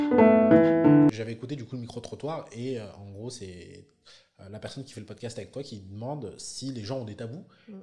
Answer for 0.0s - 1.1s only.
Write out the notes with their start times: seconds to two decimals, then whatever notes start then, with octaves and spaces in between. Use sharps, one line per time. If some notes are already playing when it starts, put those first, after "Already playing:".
Already playing: D4
0.11 B3
0.18 A3
0.51 E3
0.84 D3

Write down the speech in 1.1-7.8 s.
J'avais écouté du coup le micro-trottoir, et euh, en gros, c'est euh, la personne qui fait le podcast avec toi qui demande si les gens ont des tabous. Mm.